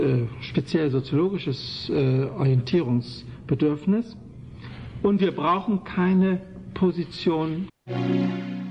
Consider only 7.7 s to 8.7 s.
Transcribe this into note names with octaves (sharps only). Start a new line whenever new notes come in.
B2 F#3 C#4 F4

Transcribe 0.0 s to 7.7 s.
äh, speziell soziologisches äh, Orientierungsbedürfnis und wir brauchen keine Position,